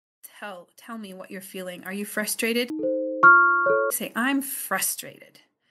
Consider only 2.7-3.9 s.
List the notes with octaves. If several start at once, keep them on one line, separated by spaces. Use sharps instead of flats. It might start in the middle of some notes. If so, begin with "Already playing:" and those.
Already playing: D#4
A4 C5
F4 C#6 F6
A4 C#5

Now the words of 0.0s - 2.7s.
tell tell me what you're feeling. Are you frustrated?